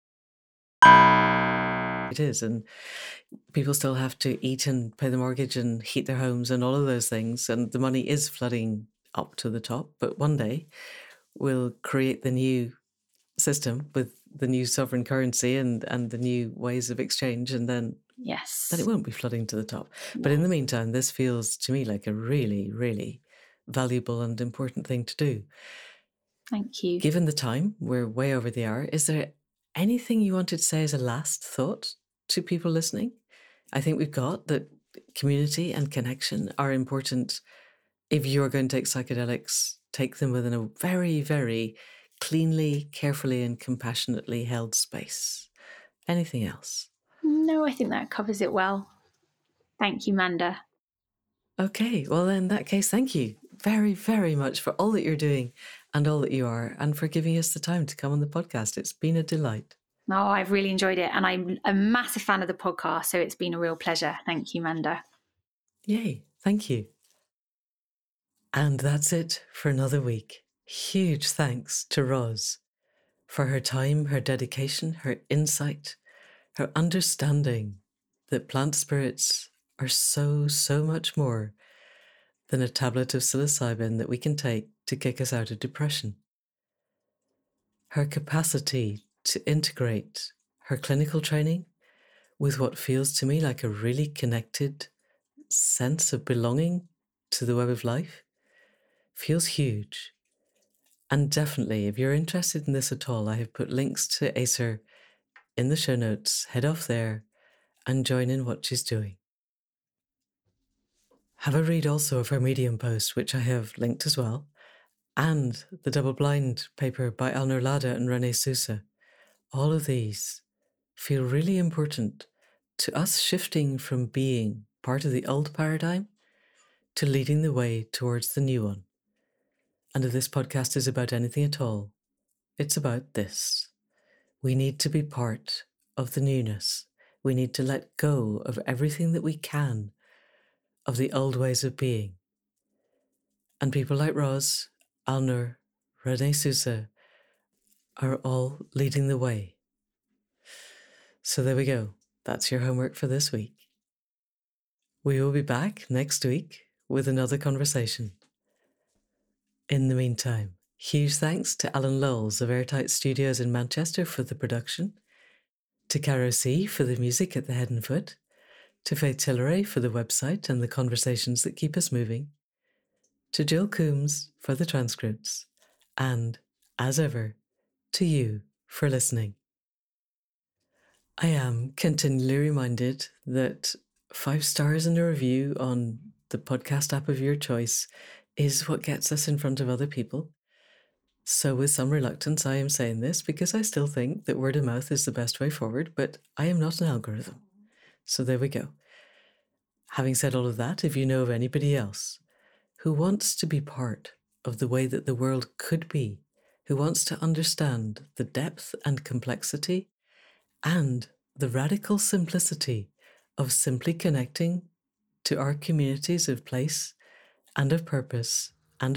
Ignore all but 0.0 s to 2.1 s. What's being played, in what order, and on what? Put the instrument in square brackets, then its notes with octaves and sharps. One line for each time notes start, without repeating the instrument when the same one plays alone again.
[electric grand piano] B1 G6 [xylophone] B5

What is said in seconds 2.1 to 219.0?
it is, and people still have to eat and pay the mortgage and heat their homes and all of those things, and the money is flooding up to the top. But one day we'll create the new system with the new sovereign currency and and the new ways of exchange, and then yes, then it won't be flooding to the top. But in the meantime, this feels to me like a really really valuable and important thing to do. Thank you. Given the time, we're way over the hour. Is there anything you wanted to say as a last thought to people listening? I think we've got that community and connection are important. If you're going to take psychedelics, take them within a very, very cleanly, carefully, and compassionately held space. Anything else? No, I think that covers it well. Thank you, Manda. Okay, well, in that case, thank you very, very much for all that you're doing and all that you are, and for giving us the time to come on the podcast. It's been a delight. No, oh, I've really enjoyed it. And I'm a massive fan of the podcast. So it's been a real pleasure. Thank you, Manda. Yay. Thank you. And that's it for another week. Huge thanks to Ros for her time, her dedication, her insight, her understanding that plant spirits are so, so much more than a tablet of psilocybin that we can take to kick us out of depression. Her capacity to integrate her clinical training with what feels to me like a really connected sense of belonging to the web of life feels huge. And definitely, if you're interested in this at all, I have put links to Acer in the show notes. Head off there and join in what she's doing. Have a read also of her Medium post, which I have linked as well, and the double blind paper by Alnoor Ladha and Rene Sousa. All of these feel really important to us shifting from being part of the old paradigm to leading the way towards the new one. And if this podcast is about anything at all, it's about this. We need to be part of the newness. We need to let go of everything that we can of the old ways of being. And people like Ros, Alnoor, Rene Sousa are all leading the way. So there we go. That's your homework for this week. We will be back next week with another conversation. In the meantime, huge thanks to Alan Lowles of Airtight Studios in Manchester for the production, to Caro C for the music at the head and foot, to Faith Tilleray for the website and the conversations that keep us moving, to Jill Coombs for the transcripts, and, as ever, to you for listening. I am continually reminded that five stars in a review on the podcast app of your choice is what gets us in front of other people. So, with some reluctance, I am saying this because I still think that word of mouth is the best way forward, but I am not an algorithm. So, there we go. Having said all of that, if you know of anybody else who wants to be part of the way that the world could be, who wants to understand the depth and complexity and the radical simplicity of simply connecting to our communities of place and of purpose and